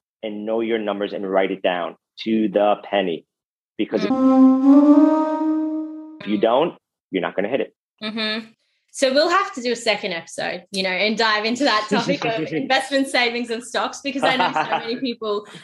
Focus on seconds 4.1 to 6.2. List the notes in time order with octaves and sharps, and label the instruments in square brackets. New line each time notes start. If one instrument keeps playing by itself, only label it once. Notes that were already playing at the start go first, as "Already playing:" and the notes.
Already playing: [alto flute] C4
C#4
D4
D4
D#4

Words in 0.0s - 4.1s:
and know your numbers and write it down to the penny. Because mm-hmm.